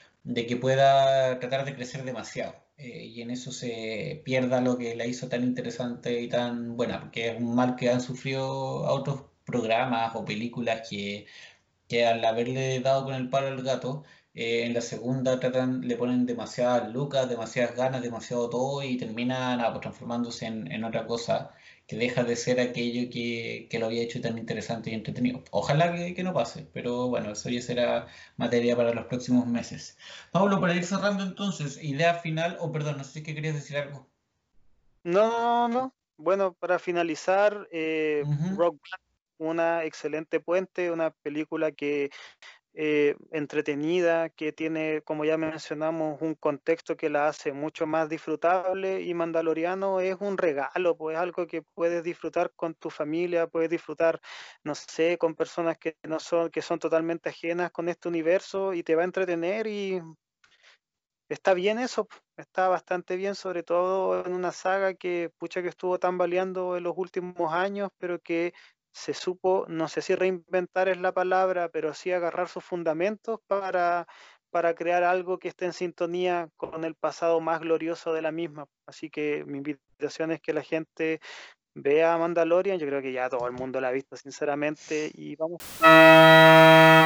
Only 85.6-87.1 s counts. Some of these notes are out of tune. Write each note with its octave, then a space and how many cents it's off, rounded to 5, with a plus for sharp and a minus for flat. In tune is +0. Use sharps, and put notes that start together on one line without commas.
D#3 +45 E5 -35